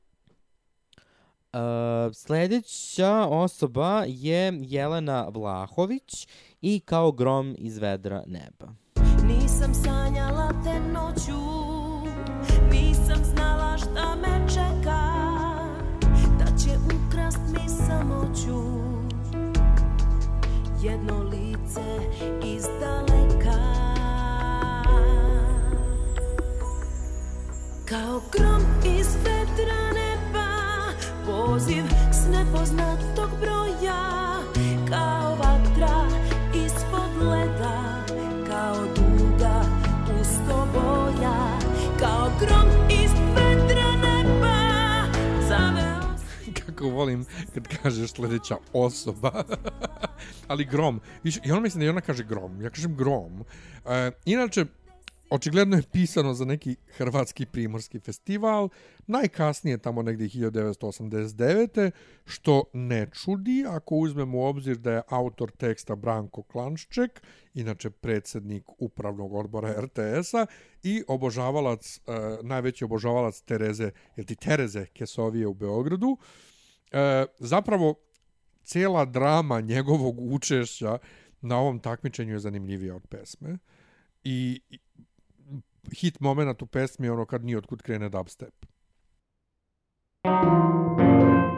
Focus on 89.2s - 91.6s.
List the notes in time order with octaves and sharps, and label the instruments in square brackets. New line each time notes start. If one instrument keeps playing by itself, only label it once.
[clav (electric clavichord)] F#3 D#4
[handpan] E3 F4
[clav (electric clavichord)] F#2 A#2 F3
[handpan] C5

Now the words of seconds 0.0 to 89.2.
Uh, sljedeća osoba je Jelena Vlahović i kao grom iz vedra neba. Nisam sanjala te noću Nisam znala šta me čeka strast mi samoću Jedno lice iz daleka. Kao grom iz vetra neba Poziv s nepoznatog broja. Kao vatra ispod leda Kao duga pusto boja. Kao grom iz kako volim kad kažeš sljedeća osoba. Ali grom. I ona mislim da i ona kaže grom. Ja kažem grom. E, inače, očigledno je pisano za neki hrvatski primorski festival, najkasnije tamo negdje 1989. što ne čudi ako uzmemo u obzir da je autor teksta Branko Klanšček, inače predsjednik upravnog odbora RTS-a i obožavalac, e, najveći obožavalac Tereze, jel ti Tereze Kesovije u Beogradu. E, e, zapravo, cijela drama njegovog učešća na ovom takmičenju je zanimljivija od pesme. I i hit moment u pesmi je ono kad nije otkud krene dubstep.